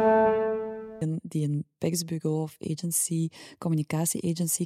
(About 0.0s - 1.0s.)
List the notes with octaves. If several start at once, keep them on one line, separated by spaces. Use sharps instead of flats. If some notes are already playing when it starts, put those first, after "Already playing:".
Already playing: A3